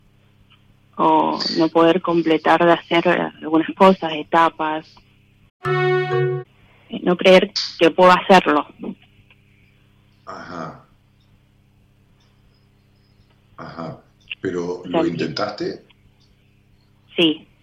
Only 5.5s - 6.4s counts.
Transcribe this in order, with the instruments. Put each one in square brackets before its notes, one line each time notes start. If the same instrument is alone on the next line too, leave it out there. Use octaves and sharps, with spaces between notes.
[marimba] D3 E6 A6 [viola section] F#4
[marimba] C#3 A#4